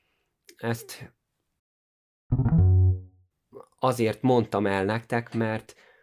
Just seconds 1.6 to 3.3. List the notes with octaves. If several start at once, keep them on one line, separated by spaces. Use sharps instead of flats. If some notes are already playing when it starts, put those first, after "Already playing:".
B2
C3
A#2
E3
F#2